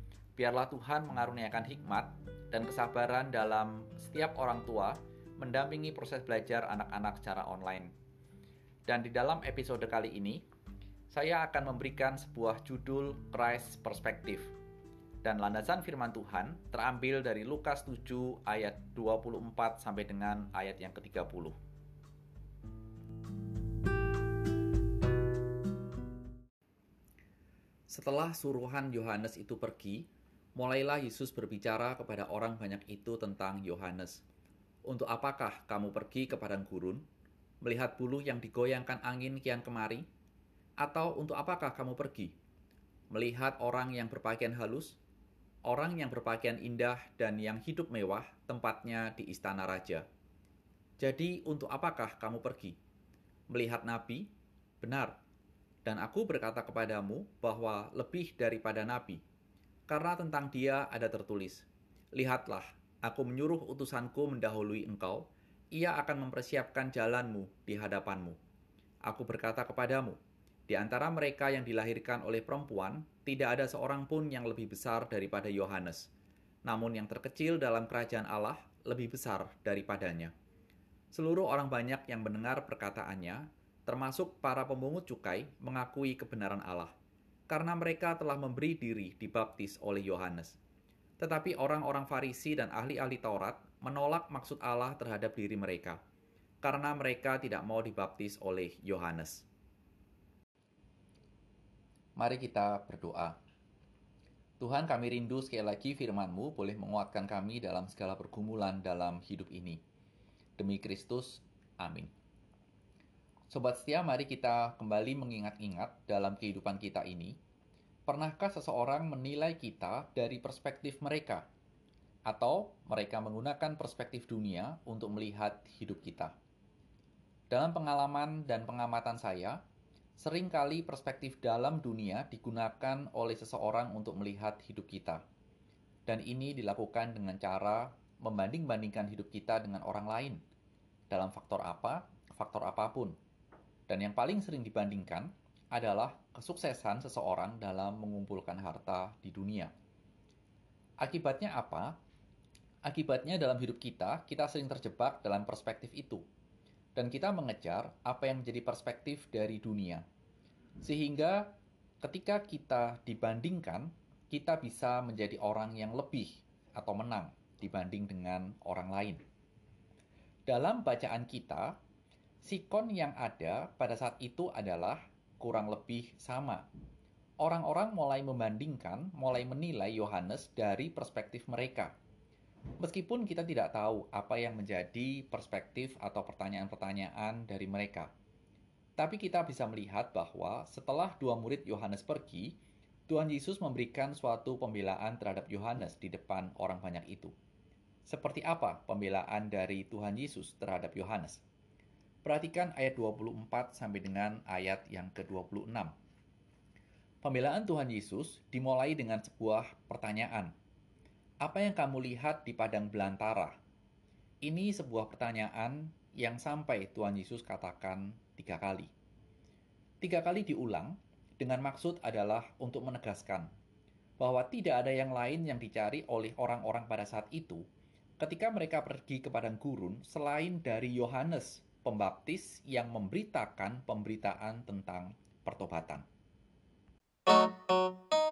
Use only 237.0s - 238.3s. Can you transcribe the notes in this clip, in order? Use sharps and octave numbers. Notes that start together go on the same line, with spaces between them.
F#3 A3 D#4 F#4
F#3
D#4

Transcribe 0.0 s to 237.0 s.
Biarlah Tuhan mengaruniakan hikmat dan kesabaran dalam setiap orang tua mendampingi proses belajar anak-anak secara online dan di dalam episode kali ini, saya akan memberikan sebuah judul Christ Perspective. Dan landasan firman Tuhan terambil dari Lukas 7 ayat 24 sampai dengan ayat yang ke-30. Setelah suruhan Yohanes itu pergi, mulailah Yesus berbicara kepada orang banyak itu tentang Yohanes. Untuk apakah kamu pergi ke padang gurun? Melihat bulu yang digoyangkan angin kian kemari? Atau untuk apakah kamu pergi? Melihat orang yang berpakaian halus, orang yang berpakaian indah dan yang hidup mewah, tempatnya di istana raja. Jadi, untuk apakah kamu pergi? Melihat nabi? Benar. Dan aku berkata kepadamu bahwa lebih daripada nabi, karena tentang dia ada tertulis, Lihatlah, aku menyuruh utusanku mendahului engkau, ia akan mempersiapkan jalanmu di hadapanmu. Aku berkata kepadamu, di antara mereka yang dilahirkan oleh perempuan, tidak ada seorang pun yang lebih besar daripada Yohanes. Namun yang terkecil dalam kerajaan Allah lebih besar daripadanya. Seluruh orang banyak yang mendengar perkataannya, termasuk para pemungut cukai, mengakui kebenaran Allah, karena mereka telah memberi diri dibaptis oleh Yohanes. Tetapi orang-orang Farisi dan ahli-ahli Taurat menolak maksud Allah terhadap diri mereka, karena mereka tidak mau dibaptis oleh Yohanes. Mari kita berdoa. Tuhan kami rindu sekali lagi firman-Mu boleh menguatkan kami dalam segala pergumulan dalam hidup ini. Demi Kristus, amin. Sobat setia, mari kita kembali mengingat-ingat dalam kehidupan kita ini, Pernahkah seseorang menilai kita dari perspektif mereka? Atau mereka menggunakan perspektif dunia untuk melihat hidup kita? Dalam pengalaman dan pengamatan saya, sering kali perspektif dalam dunia digunakan oleh seseorang untuk melihat hidup kita. Dan ini dilakukan dengan cara membanding-bandingkan hidup kita dengan orang lain. Dalam faktor apa? Faktor apa pun. Dan yang paling sering dibandingkan adalah kesuksesan seseorang dalam mengumpulkan harta di dunia. Akibatnya apa? Akibatnya dalam hidup kita, kita sering terjebak dalam perspektif itu. Dan kita mengejar apa yang menjadi perspektif dari dunia. Sehingga ketika kita dibandingkan, kita bisa menjadi orang yang lebih atau menang dibanding dengan orang lain. Dalam bacaan kita, sikon yang ada pada saat itu adalah kurang lebih sama. Orang-orang mulai membandingkan, mulai menilai Yohanes dari perspektif mereka. Meskipun kita tidak tahu apa yang menjadi perspektif atau pertanyaan-pertanyaan dari mereka. Tapi kita bisa melihat bahwa setelah dua murid Yohanes pergi, Tuhan Yesus memberikan suatu pembelaan terhadap Yohanes di depan orang banyak itu. Seperti apa pembelaan dari Tuhan Yesus terhadap Yohanes? Perhatikan ayat 24 sampai dengan ayat yang ke-26. Pembelaan Tuhan Yesus dimulai dengan sebuah pertanyaan. Apa yang kamu lihat di padang belantara? Ini sebuah pertanyaan yang sampai Tuhan Yesus katakan tiga kali. Tiga kali diulang dengan maksud adalah untuk menegaskan bahwa tidak ada yang lain yang dicari oleh orang-orang pada saat itu ketika mereka pergi ke padang gurun selain dari Yohanes pembaptis yang memberitakan pemberitaan tentang pertobatan.